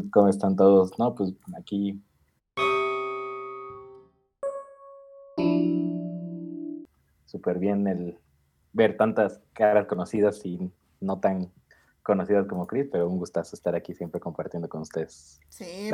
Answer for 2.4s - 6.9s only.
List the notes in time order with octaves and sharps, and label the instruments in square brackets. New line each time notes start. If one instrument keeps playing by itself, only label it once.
[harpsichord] C3 C4 C#4 [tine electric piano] C#6 D#6
[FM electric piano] C#5
F3 F#3 D4 E4